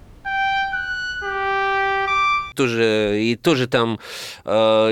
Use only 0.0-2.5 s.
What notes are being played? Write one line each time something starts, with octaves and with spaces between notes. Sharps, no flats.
G5
F#6
G4
D6